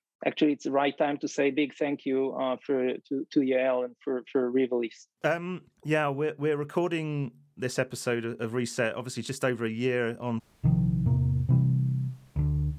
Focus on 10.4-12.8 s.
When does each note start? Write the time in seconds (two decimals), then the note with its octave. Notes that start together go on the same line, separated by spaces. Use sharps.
10.63 A#1 C3 D#3 F3
11.06 E2 A2 C3 A#3
11.49 C3 E3 G3
12.36 D2 D3